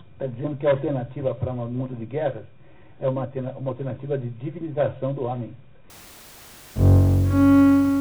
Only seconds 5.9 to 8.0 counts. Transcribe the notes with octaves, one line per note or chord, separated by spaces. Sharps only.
F#1
C#4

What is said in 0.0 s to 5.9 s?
Está dizendo que a alternativa para um mundo de guerras é uma, uma alternativa de divinização do homem